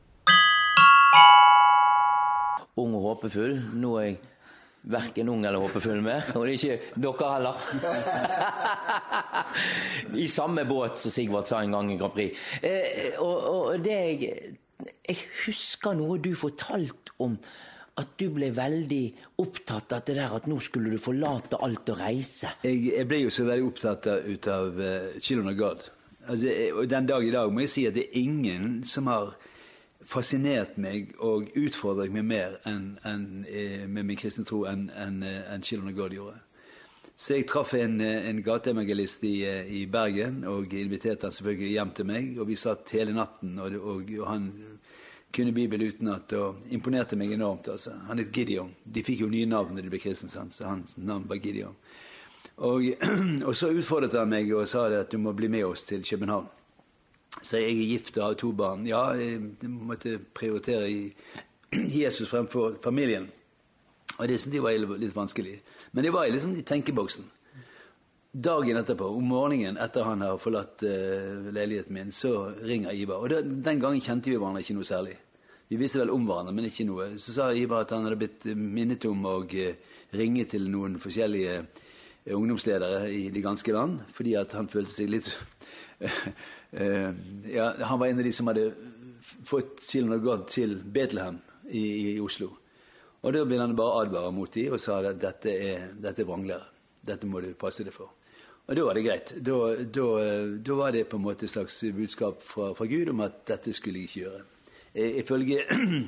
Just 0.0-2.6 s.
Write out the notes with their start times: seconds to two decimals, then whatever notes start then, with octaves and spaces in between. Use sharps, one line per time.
0.27 D#6 G6 G#6 B6 F#7 G7
0.77 C#6 F6 E7 F7
1.13 G#5 B5 C#7 F#7